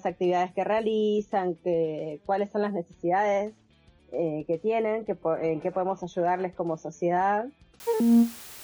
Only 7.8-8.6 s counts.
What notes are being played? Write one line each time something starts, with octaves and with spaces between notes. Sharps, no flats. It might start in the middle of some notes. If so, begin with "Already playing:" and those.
A#4
A4
A#3